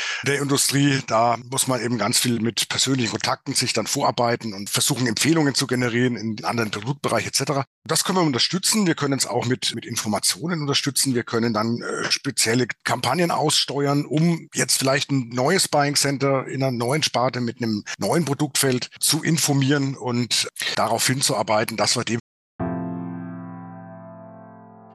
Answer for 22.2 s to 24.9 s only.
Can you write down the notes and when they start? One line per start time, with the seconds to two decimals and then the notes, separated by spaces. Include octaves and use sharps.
22.59 A2 C3 F3